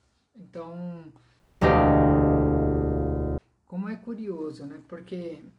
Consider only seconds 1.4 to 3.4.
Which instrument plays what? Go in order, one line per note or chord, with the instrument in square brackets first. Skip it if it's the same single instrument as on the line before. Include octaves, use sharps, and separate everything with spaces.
[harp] E1 D2 G4 D#5 F5